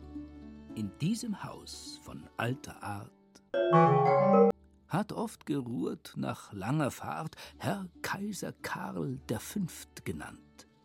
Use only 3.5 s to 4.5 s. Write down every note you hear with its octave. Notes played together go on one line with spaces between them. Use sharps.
F4 C#5 E5
E3 C#6
C#3 G5
C#5 F#5 G5 C6
G3
A#4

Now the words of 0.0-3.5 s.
In diesem Haus von alter Art